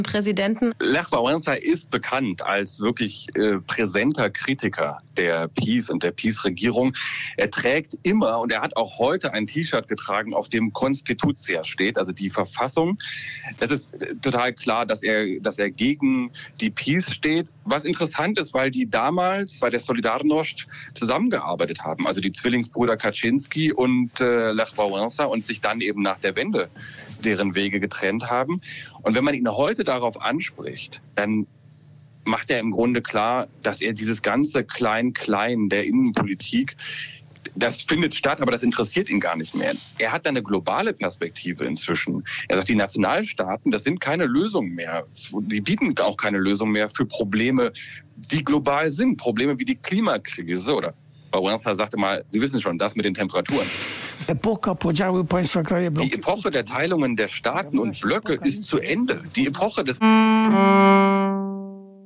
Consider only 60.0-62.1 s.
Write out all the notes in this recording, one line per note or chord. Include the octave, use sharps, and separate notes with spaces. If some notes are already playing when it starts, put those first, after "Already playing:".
Already playing: A3
G3